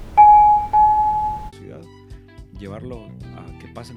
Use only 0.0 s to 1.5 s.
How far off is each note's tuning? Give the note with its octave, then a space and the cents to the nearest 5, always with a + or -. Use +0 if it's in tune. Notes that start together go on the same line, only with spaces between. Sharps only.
G#5 +15
G#5 +40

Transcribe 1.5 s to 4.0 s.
ciudad llevarlo a que pasen